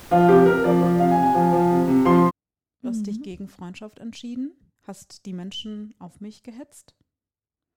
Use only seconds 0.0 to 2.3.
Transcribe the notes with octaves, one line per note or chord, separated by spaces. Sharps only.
F3 F4
C3 G4
C3 A#4
F3 D5
F3
C3 F5
G#5
C3
G#5
F3
F3
C3
C3
F3 C6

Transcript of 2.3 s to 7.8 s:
Du hast Mhm. dich gegen Freundschaft entschieden, hast die Menschen auf mich gehetzt.